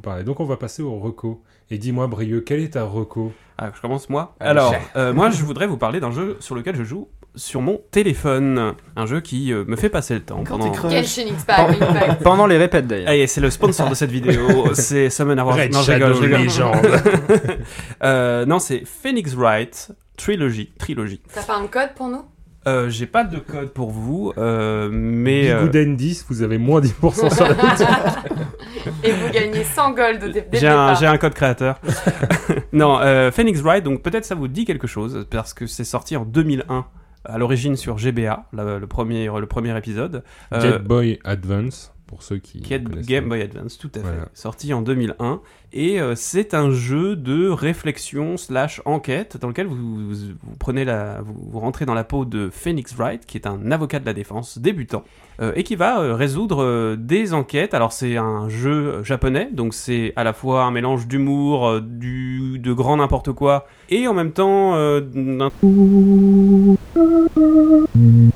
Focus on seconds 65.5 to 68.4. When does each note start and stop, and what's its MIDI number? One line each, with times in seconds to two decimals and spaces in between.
65.63 66.75 55
66.96 67.27 64
67.36 67.85 63
67.95 68.30 46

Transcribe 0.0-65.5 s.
parlé. Donc on va passer au reco. Et dis-moi, Brieux, quel est ta reco? Ah, je commence moi? Allez, Alors, euh, moi, je voudrais vous parler d'un jeu sur lequel je joue sur mon téléphone. Un jeu qui euh, me fait passer le temps. Quand pendant... Pendant les répètes d'ailleurs. Allez, c'est le sponsor de cette vidéo, c'est Summon Wars. Red non, Shadow je rigole. Legend. Euh, non, c'est Phoenix Wright Trilogy. Trilogy. T'as pas un code pour nous? Euh, J'ai pas de code pour vous, euh, mais euh, Bigouden 10, vous avez moins 10% sur la boutique. Et vous gagnez 100 gold dès, j'ai un, code créateur. non, euh, Phoenix Wright, donc peut-être ça vous dit quelque chose, parce que c'est sorti en 2001, à l'origine sur GBA, le, premier, le premier épisode. Euh, Jet Boy Advance, pour ceux qui. Qui Game. Boy Advance, tout à fait. Voilà. Sorti en 2001. Et euh, c'est un jeu de réflexion slash enquête dans lequel vous, vous, vous prenez la, vous, vous rentrez dans la peau de Phoenix Wright, qui est un avocat de la défense débutant, euh, et qui va euh, résoudre euh, des enquêtes. Alors c'est un jeu japonais, donc c'est à la fois un mélange d'humour, euh, du de grand n'importe quoi, et en même temps euh, d'un